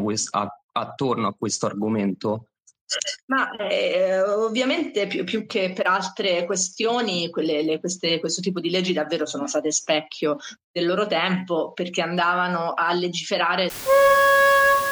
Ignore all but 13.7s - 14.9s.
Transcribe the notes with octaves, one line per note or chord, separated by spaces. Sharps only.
C#5